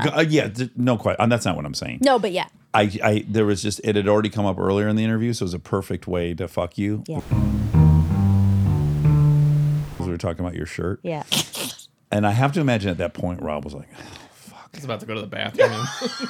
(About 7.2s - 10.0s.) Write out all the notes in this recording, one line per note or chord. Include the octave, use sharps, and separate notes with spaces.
C2 G#2
E2 D#3
G2
D2
D3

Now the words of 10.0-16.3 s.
as we were talking about your shirt. Yeah. And I have to imagine at that point, Rob was like, I was about to go to the bathroom.